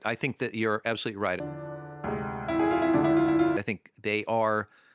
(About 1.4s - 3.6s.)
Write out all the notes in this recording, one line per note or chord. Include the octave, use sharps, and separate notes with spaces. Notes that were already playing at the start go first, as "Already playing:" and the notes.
Already playing: E2 D3 F3 D4
D2 C3 G#3
E4
G#4
F4
E4
D2 D3 G#3 D4
E4
F4
E4
F4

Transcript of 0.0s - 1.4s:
I think that you're absolutely right.